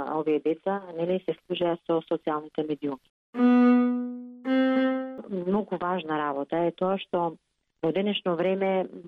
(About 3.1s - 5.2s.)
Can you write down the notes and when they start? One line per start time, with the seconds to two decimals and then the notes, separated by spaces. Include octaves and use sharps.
3.35 B3
4.46 C4